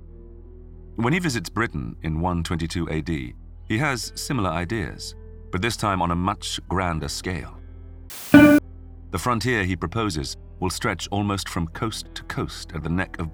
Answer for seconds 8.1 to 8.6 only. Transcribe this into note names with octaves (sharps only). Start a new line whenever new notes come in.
D4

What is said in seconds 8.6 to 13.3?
The frontier he proposes will stretch almost from coast to coast at the neck of